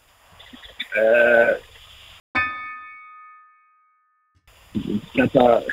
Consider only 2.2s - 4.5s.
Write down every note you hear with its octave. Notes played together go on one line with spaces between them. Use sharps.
D#6 A6 C#7 D#7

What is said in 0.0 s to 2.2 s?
uh,